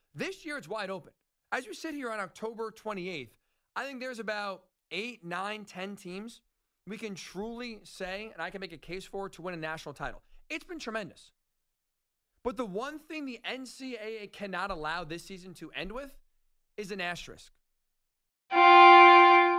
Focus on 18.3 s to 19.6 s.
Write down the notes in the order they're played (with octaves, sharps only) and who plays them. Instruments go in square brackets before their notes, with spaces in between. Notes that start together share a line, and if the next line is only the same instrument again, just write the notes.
[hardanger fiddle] F4 G5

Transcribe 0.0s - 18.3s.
This year, it's wide open. As we sit here on October 28th, I think there's about eight, nine, ten teams we can truly say, and I can make a case for, to win a national title. It's been tremendous. But the one thing the NCAA cannot allow this season to end with is an asterisk.